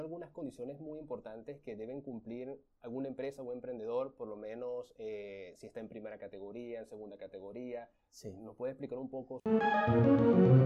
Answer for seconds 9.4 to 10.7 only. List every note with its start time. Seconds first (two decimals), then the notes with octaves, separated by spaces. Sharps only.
9.46 A3
9.61 G#5
9.74 D#5
9.87 A#2
10.04 C#4
10.19 A#3
10.33 F#3
10.45 C3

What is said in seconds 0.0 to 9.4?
algunas condiciones muy importantes que deben cumplir alguna empresa o emprendedor, por lo menos eh, si está en primera categoría, en segunda categoría. Sí. ¿Nos puede explicar un poco